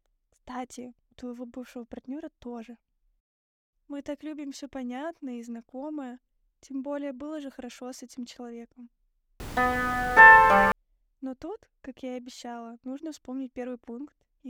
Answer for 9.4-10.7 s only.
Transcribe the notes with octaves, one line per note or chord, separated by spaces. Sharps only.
B3
A4 C5 A5
G3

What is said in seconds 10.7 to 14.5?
Но тут, как я и обещала, нужно вспомнить первый пункт и